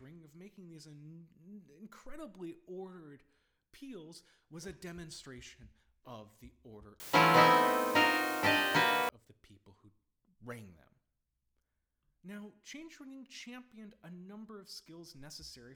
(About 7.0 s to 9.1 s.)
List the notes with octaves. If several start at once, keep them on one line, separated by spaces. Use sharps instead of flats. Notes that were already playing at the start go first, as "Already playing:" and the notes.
E3 F#3 A3 C#4 E4 F4
B3 C4 D#4 E4 D#5 E5
D#4 F4 F#4 A#4 F5
D4 G4 D5 D#5
A#3 F#4 B4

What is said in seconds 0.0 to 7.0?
ring, of making these incredibly ordered peals, was a demonstration of the order